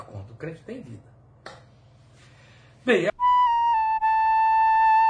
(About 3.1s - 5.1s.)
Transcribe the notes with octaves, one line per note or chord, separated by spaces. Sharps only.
B5
A#5
A5
A5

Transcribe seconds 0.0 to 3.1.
conta. O crente tem vida. Bem,